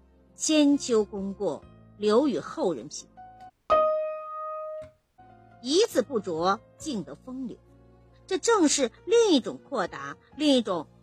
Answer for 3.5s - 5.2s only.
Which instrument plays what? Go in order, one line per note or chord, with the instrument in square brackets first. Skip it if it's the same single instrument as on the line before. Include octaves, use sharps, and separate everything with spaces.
[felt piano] D#5 D#6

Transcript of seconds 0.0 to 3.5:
千秋功过留与后人品，